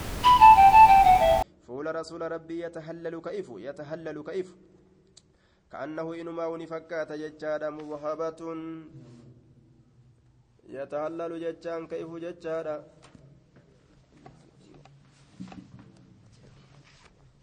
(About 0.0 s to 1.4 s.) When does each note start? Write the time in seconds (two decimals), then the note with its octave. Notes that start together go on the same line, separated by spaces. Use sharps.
0.24 B5
0.40 A5
0.56 G5
0.71 A5
0.87 G5
1.04 F#5
1.19 E5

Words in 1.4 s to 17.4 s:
فول رسول ربي يتهلل كيف؟ يتهلل كيف؟ كأنه إنما ونفكات ججاد مذهبة يتهلل ججان كيف ججاد